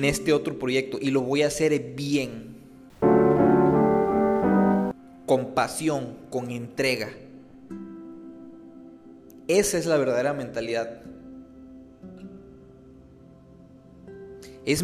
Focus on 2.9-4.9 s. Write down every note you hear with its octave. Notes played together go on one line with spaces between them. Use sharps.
D3 F#3 A3 C#4 F4
D3 F#3 A3 C#4 F4
A3 D4 G4
A3 D4 G4
G3 B3 D#4